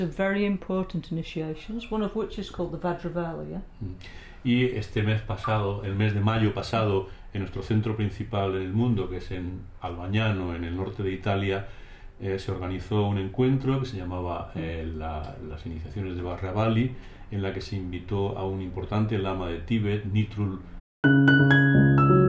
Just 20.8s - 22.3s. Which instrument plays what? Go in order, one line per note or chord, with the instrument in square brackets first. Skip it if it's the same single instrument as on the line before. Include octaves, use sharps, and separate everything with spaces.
[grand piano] C#3 F#6
F#6
C#3
G#6
C#2
E6
F#3